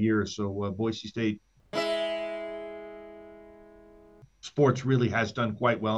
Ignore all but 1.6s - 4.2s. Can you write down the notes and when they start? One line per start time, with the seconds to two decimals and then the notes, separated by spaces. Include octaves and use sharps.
1.73 G#3 E4 E5